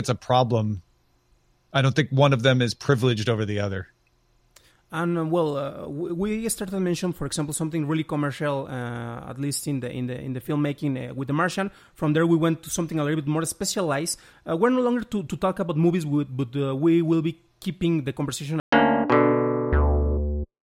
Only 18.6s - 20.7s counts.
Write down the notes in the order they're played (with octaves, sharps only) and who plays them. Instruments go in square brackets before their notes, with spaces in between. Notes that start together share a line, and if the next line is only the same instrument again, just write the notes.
[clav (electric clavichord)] D2 A#3 C#4 [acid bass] D4
[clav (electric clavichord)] B2 D3
[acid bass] D2